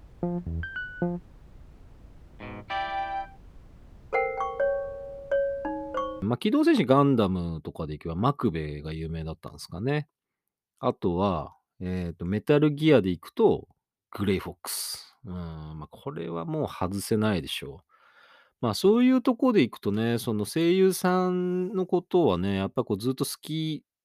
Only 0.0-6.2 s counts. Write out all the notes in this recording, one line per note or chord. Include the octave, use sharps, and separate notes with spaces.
F3
E2
G6
F#6
F3
G#2 B2
E4 G4 D5 G5
A4 A#4 C5 F#5 G5
G5 C#6
C#5
C#5
D#4
C5 C#6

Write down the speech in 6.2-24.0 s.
まあ、機動戦士ガンダムとかでいけば、マクベが有名だったんですかね。あとは、えっと、メタルギアでいくと、グレイフォックス。うん、まあ、これはもう外せないでしょう。まあ、そういうとこでいくとね、その声優さんのことはね、やっぱこうずっと好き